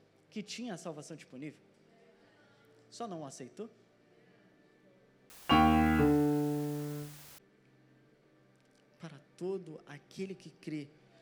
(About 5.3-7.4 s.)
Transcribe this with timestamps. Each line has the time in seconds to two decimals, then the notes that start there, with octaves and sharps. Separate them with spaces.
5.49 D#2 G5 C#6 F7
5.99 D3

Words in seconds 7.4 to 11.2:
Para todo aquele que crê,